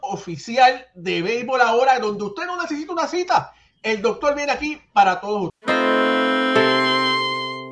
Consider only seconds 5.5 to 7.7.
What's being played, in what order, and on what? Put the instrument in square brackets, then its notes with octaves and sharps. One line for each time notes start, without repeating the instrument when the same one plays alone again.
[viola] A3 B4 [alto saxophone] C4 [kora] D#4 F4 C5
[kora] C3 A4 A#4 [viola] C6